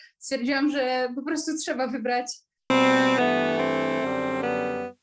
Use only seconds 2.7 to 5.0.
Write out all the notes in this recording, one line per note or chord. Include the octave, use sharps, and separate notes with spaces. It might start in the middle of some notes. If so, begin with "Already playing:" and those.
Already playing: B2 G3 C4
G2 E3 A3 B3
C4
F#2 D3 G3
B3